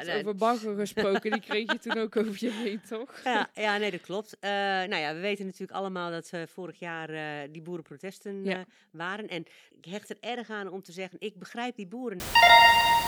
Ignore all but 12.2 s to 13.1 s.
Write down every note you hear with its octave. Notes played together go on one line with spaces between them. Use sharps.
A#5
F5
A#5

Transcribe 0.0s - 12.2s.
Nee. over bagger gesproken, die kreeg je toen ook over je heen, toch? Ja, ja, nee, dat klopt. Eh, nou ja, we weten natuurlijk allemaal dat eh, vorig jaar eh, die boerenprotesten Ja. waren. En ik hecht er erg aan om te zeggen, ik begrijp die boeren.